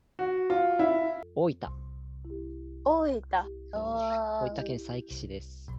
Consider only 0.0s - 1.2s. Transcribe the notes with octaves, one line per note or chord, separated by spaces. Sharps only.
F#4
F4
E4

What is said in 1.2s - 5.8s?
大分。大分。大分県佐伯市です。